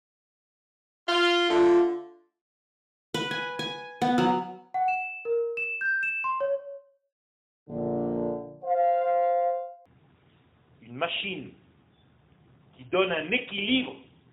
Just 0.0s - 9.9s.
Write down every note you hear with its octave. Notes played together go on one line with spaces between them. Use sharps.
F4
D3 A3 D4 F4
B4
G#5
G#5
B3
F#3
F#5
E7
A#4
E7
G6
E7
C6
C#5
A#1 A#2 D3
C5 F5